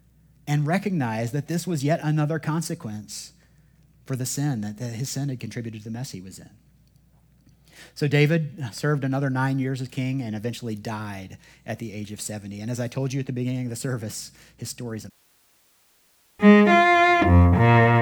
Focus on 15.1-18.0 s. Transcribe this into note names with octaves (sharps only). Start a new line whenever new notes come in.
G#3
F4
F2
A#2